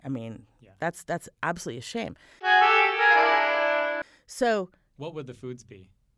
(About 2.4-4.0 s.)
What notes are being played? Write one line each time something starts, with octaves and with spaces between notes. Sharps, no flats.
F#4 G#4
G4 A4
G#4 A#4
F4
D4 E4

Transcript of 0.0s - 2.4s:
I mean, yeah. that's that's absolutely a shame.